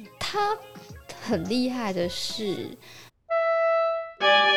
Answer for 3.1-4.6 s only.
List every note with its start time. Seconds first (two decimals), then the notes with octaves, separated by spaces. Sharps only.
3.31 E5
4.21 G4 D5 G#5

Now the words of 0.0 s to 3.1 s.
他很厉害的是，